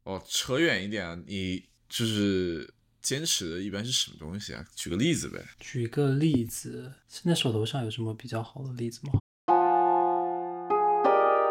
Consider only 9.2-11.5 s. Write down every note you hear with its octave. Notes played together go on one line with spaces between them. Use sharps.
F3 F#5 G#5
G#4
G4 A#4 D5 D#5